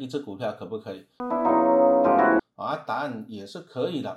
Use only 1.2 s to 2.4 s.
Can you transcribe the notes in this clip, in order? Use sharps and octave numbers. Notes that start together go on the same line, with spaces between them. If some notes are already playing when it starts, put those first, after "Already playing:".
Already playing: B3
D4 E4
C#3 F#3 D#4 F4
A2 F3 G#3 F4 G4
E4 F#4